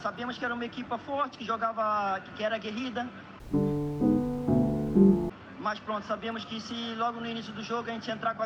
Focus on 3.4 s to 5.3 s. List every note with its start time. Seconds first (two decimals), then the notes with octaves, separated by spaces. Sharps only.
3.53 G2 D3
4.01 G#2 B3
4.48 D2 B2
4.95 F3 G3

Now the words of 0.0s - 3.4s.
Sabíamos que era uma equipa forte, que jogava, que era aguerrida,